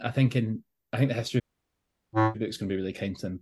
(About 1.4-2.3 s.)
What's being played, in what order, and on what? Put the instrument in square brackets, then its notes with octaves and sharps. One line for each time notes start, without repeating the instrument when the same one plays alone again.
[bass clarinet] A2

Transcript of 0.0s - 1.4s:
I think in I think the history